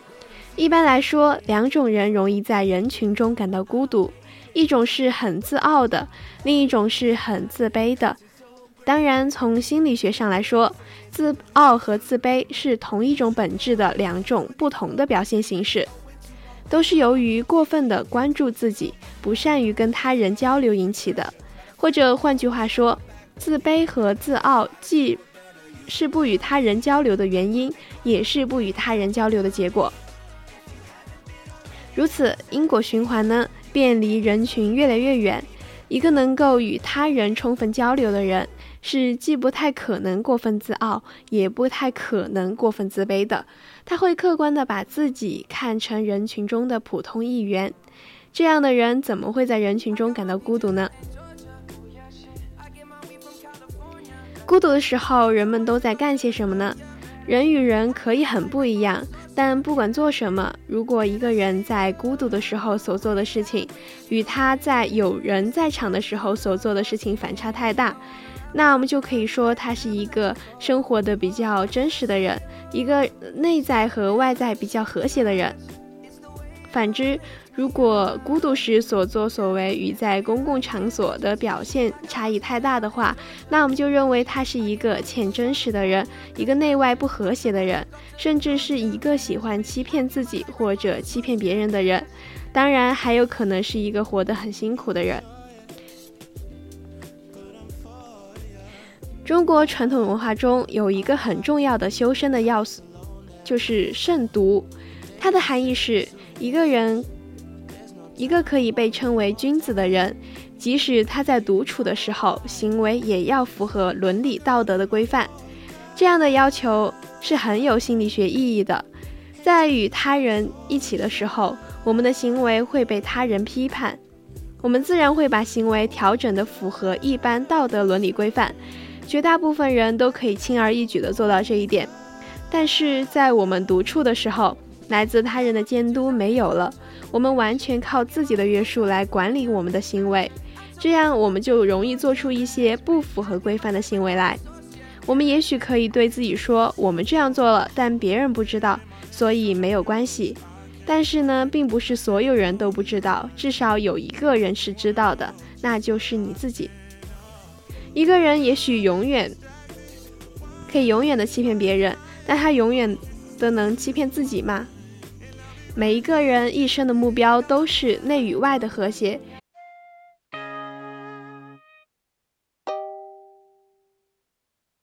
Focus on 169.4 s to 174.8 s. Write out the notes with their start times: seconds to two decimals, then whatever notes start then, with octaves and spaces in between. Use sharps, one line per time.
169.55 F5
170.34 C#3 G#4 D#5
172.67 G4 D#5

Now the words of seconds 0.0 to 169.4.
一般来说，两种人容易在人群中感到孤独：一种是很自傲的，另一种是很自卑的。当然，从心理学上来说，自傲和自卑是同一种本质的两种不同的表现形式。都是由于过分的关注自己，不善于跟他人交流引起的，或者换句话说，自卑和自傲既是不与他人交流的原因，也是不与他人交流的结果。如此，因果循环呢，便离人群越来越远。一个能够与他人充分交流的人。是既不太可能过分自傲，也不太可能过分自卑的。他会客观地把自己看成人群中的普通一员。这样的人怎么会在人群中感到孤独呢？孤独的时候，人们都在干些什么呢？人与人可以很不一样，但不管做什么，如果一个人在孤独的时候所做的事情，与他在有人在场的时候所做的事情反差太大。那我们就可以说，他是一个生活的比较真实的人，一个内在和外在比较和谐的人。反之，如果孤独时所作所为与在公共场所的表现差异太大的话，那我们就认为他是一个欠真实的人，一个内外不和谐的人，甚至是一个喜欢欺骗自己或者欺骗别人的人。当然，还有可能是一个活得很辛苦的人。中国传统文化中有一个很重要的修身的要素，就是慎独。它的含义是，一个人一个可以被称为君子的人，即使他在独处的时候，行为也要符合伦理道德的规范。这样的要求是很有心理学意义的。在与他人一起的时候，我们的行为会被他人批判，我们自然会把行为调整的符合一般道德伦理规范。绝大部分人都可以轻而易举地做到这一点。但是在我们独处的时候，来自他人的监督没有了，我们完全靠自己的约束来管理我们的行为，这样我们就容易做出一些不符合规范的行为来。我们也许可以对自己说，我们这样做了，但别人不知道，所以没有关系。但是呢，并不是所有人都不知道，至少有一个人是知道的，那就是你自己。一个人也许永远可以永远的欺骗别人，但他永远都能欺骗自己吗？每一个人一生的目标都是内与外的和谐，